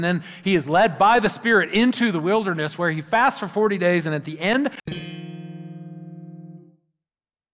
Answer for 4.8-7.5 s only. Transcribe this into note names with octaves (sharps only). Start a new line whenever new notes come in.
D#3 F3